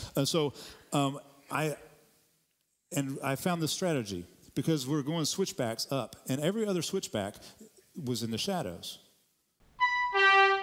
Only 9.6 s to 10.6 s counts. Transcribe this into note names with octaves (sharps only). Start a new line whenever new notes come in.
B5
G4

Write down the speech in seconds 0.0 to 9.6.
Uh, so um, I and I found this strategy because we're going switchbacks up, and every other switchback was in the shadows